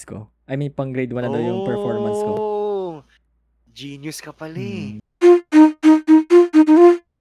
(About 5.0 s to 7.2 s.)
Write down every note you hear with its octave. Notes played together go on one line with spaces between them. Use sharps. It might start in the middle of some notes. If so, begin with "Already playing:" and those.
F4
D#4
D#4
D#4
F4
D#4
D#4
F4